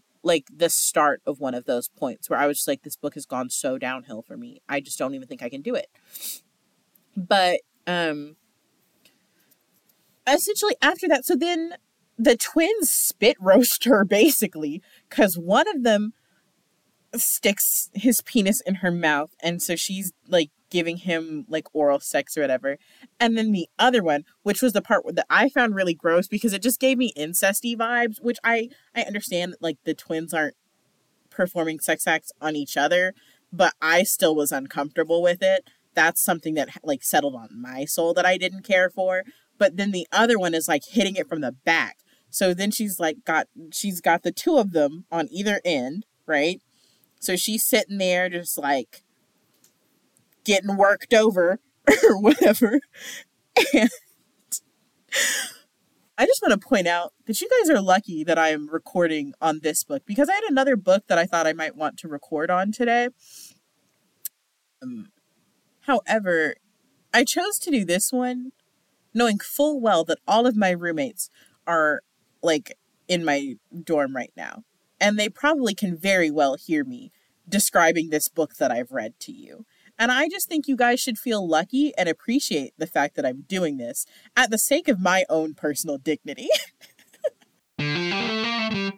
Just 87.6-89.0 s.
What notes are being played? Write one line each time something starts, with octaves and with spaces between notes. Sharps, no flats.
D3
F3
G3
A#3
A3
A#3
A3
A3
G3